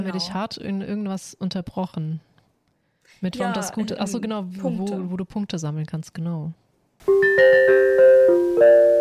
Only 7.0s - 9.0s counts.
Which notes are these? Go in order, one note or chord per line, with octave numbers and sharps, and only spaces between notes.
G4
A6
C5 A#6
A6
G4 G6
C5
F4
A#4 D5